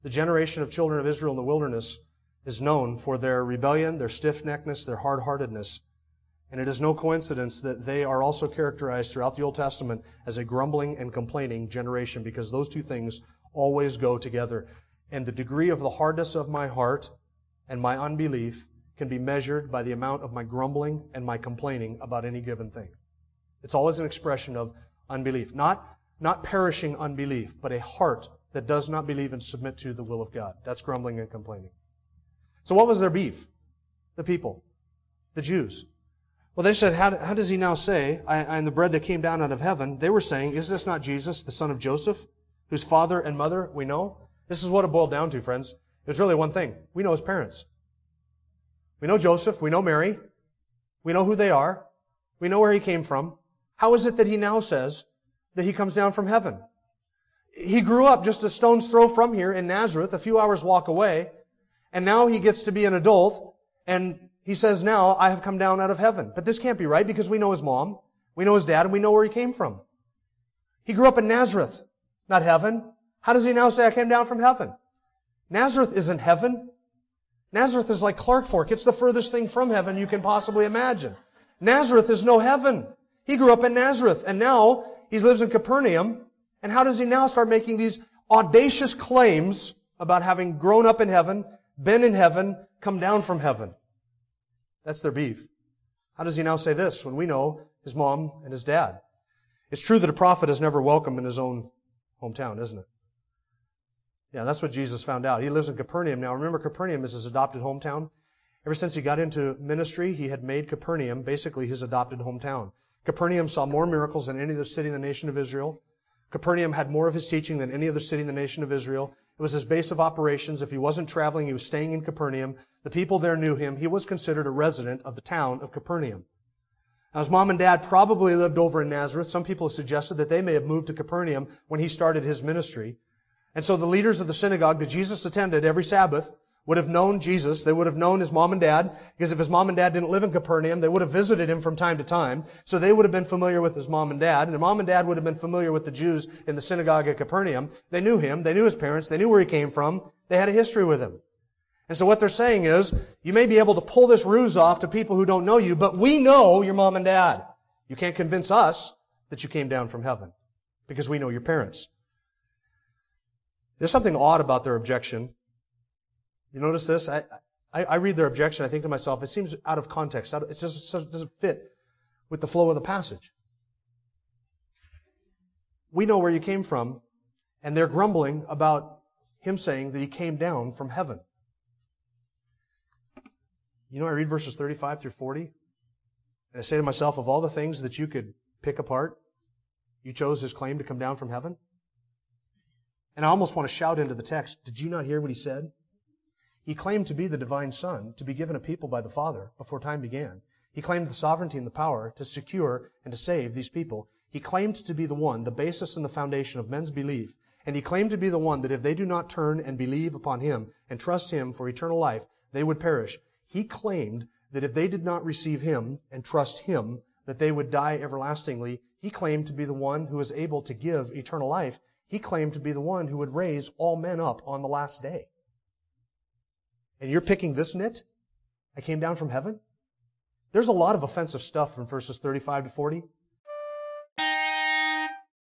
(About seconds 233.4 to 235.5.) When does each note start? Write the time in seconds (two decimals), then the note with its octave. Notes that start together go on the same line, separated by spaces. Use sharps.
233.47 D5
234.19 D#4 G5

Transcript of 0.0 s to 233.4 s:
The generation of children of Israel in the wilderness is known for their rebellion, their stiff-neckedness, their hard-heartedness. And it is no coincidence that they are also characterized throughout the Old Testament as a grumbling and complaining generation because those two things always go together. And the degree of the hardness of my heart and my unbelief can be measured by the amount of my grumbling and my complaining about any given thing. It's always an expression of unbelief. Not, not perishing unbelief, but a heart that does not believe and submit to the will of God. That's grumbling and complaining. So what was their beef? The people. The Jews. Well, they said, how, how does he now say, I, am the bread that came down out of heaven? They were saying, is this not Jesus, the son of Joseph, whose father and mother we know? This is what it boiled down to, friends. There's really one thing. We know his parents. We know Joseph. We know Mary. We know who they are. We know where he came from. How is it that he now says that he comes down from heaven? He grew up just a stone's throw from here in Nazareth, a few hours walk away, and now he gets to be an adult, and he says, now I have come down out of heaven. But this can't be right because we know his mom, we know his dad, and we know where he came from. He grew up in Nazareth, not heaven. How does he now say I came down from heaven? Nazareth isn't heaven. Nazareth is like Clark Fork. It's the furthest thing from heaven you can possibly imagine. Nazareth is no heaven. He grew up in Nazareth and now he lives in Capernaum. And how does he now start making these audacious claims about having grown up in heaven, been in heaven, come down from heaven? That's their beef. How does he now say this when we know his mom and his dad? It's true that a prophet is never welcome in his own hometown, isn't it? Yeah, that's what Jesus found out. He lives in Capernaum now. Remember, Capernaum is his adopted hometown. Ever since he got into ministry, he had made Capernaum basically his adopted hometown. Capernaum saw more miracles than any other city in the nation of Israel. Capernaum had more of his teaching than any other city in the nation of Israel. It was his base of operations. If he wasn't traveling, he was staying in Capernaum. The people there knew him. He was considered a resident of the town of Capernaum. Now, his mom and dad probably lived over in Nazareth. Some people have suggested that they may have moved to Capernaum when he started his ministry. And so the leaders of the synagogue that Jesus attended every Sabbath would have known Jesus. They would have known his mom and dad, because if his mom and dad didn't live in Capernaum, they would have visited him from time to time. So they would have been familiar with his mom and dad, and the mom and dad would have been familiar with the Jews in the synagogue at Capernaum. They knew him, they knew his parents, they knew where he came from, they had a history with him. And so what they're saying is, you may be able to pull this ruse off to people who don't know you, but we know your mom and dad. You can't convince us that you came down from heaven, because we know your parents. There's something odd about their objection. You notice this? I, I, I read their objection. I think to myself, it seems out of context. It just doesn't fit with the flow of the passage. We know where you came from, and they're grumbling about him saying that he came down from heaven. You know, I read verses 35 through 40, and I say to myself, of all the things that you could pick apart, you chose his claim to come down from heaven? And I almost want to shout into the text, did you not hear what he said? He claimed to be the divine son, to be given a people by the Father before time began. He claimed the sovereignty and the power to secure and to save these people. He claimed to be the one, the basis and the foundation of men's belief. And he claimed to be the one that if they do not turn and believe upon him and trust him for eternal life, they would perish. He claimed that if they did not receive him and trust him, that they would die everlastingly. He claimed to be the one who is able to give eternal life. He claimed to be the one who would raise all men up on the last day. And you're picking this nit? I came down from heaven? There's a lot of offensive stuff from verses 35 to 40.